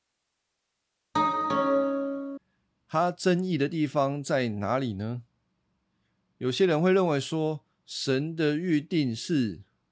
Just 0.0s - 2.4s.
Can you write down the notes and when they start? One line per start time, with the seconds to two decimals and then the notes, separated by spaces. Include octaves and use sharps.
1.15 D#4
1.50 C#4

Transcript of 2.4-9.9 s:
它争议的地方在哪里呢？有些人会认为说，神的预定是